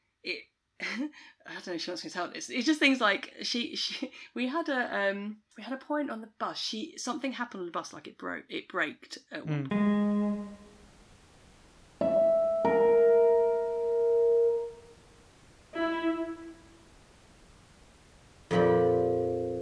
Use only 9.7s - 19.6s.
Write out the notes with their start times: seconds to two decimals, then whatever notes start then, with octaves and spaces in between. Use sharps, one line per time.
9.71 G#3
12.01 E5
12.65 A#4
15.74 E4
18.51 F2 A#2 F3 G4 B5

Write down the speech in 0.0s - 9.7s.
it I don't know if she wants me to tell this. It's just things like she, she we had a um we had a point on the bus. She something happened on the bus like it broke it braked at one mm.